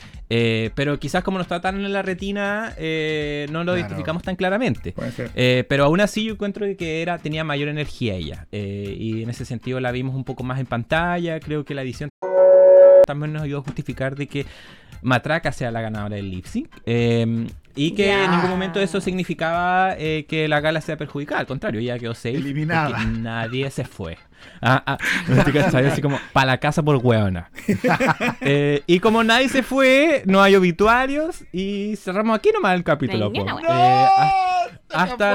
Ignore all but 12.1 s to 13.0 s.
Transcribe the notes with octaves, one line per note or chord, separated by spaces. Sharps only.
F#3 B4
F#3 A4
F#3 A4
F#3 B4
F#5
C#4 E5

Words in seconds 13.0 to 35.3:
también nos ayudó a justificar de que Matraca sea la ganadora del lip sync. y que en ningún momento eso significaba que la gala sea perjudicada. Al contrario, ella quedó safe. Eliminada. Nadie se fue. Ah, ah, así como, para la casa por hueona. Eh, y como nadie se fue, no hay obituarios y cerramos aquí nomás el capítulo. Eh, hasta,